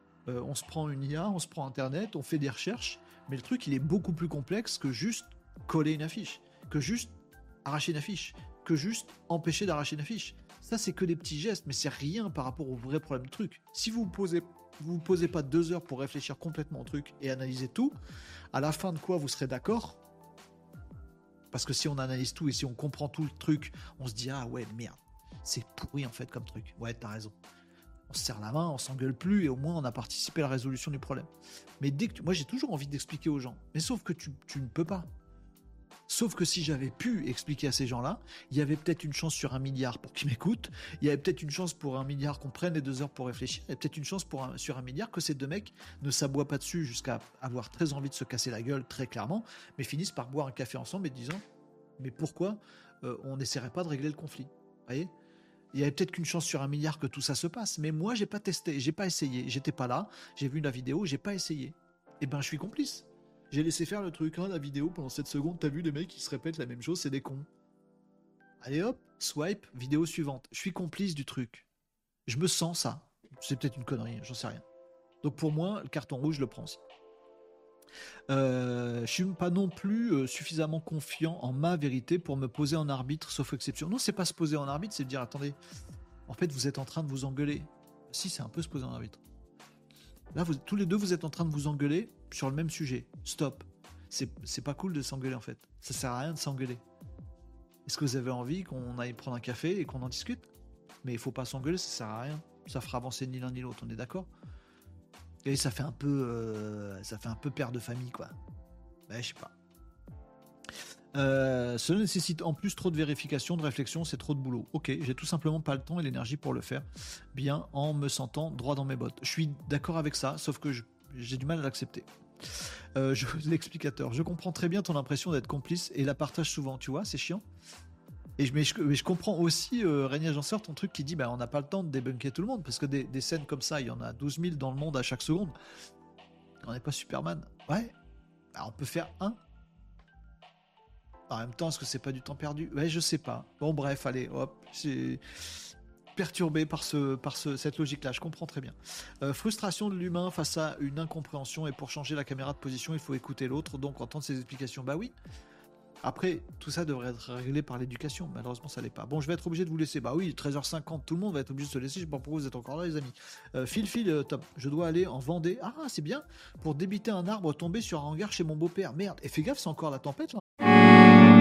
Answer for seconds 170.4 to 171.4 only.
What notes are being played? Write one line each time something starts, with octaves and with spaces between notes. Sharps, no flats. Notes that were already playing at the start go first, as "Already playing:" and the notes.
A2 F#3 A#3 D4 F#4 G#4